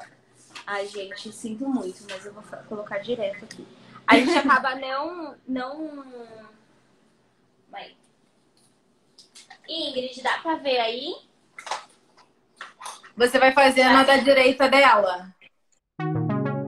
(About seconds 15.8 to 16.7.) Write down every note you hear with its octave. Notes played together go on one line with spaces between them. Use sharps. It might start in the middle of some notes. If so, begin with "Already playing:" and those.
D#3 F#4
A#2
C#3 G#3
C#4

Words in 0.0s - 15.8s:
Ai, gente, sinto muito, mas eu vou colocar direto aqui. A gente acaba não. não... Vai. Ingrid, dá pra ver aí? Você vai fazer na da direita dela.